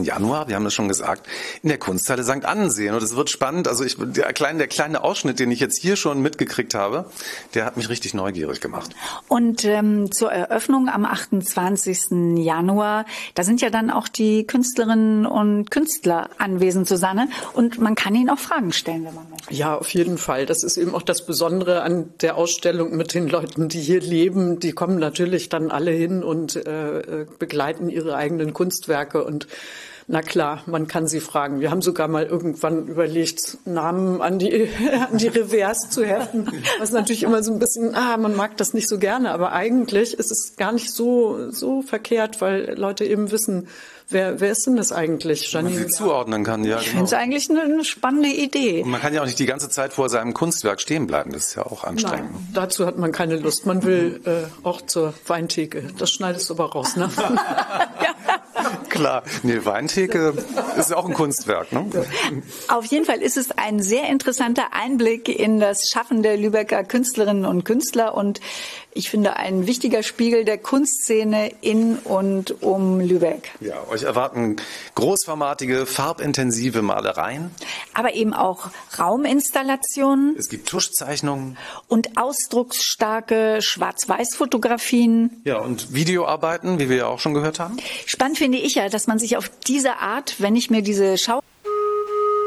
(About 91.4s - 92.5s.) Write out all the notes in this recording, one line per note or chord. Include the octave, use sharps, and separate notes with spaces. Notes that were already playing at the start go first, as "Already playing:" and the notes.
G#4
G#4